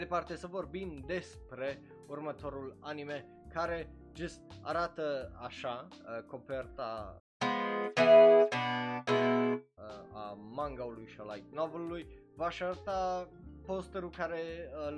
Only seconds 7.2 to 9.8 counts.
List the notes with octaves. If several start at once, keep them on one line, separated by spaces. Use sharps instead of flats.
F3 G#3 B3
E3 B3 E4 G#4
B2 B3 D4
B2 G#3 B3 E4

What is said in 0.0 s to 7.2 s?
departe să vorbim despre următorul anime care just arată așa, uh, coperta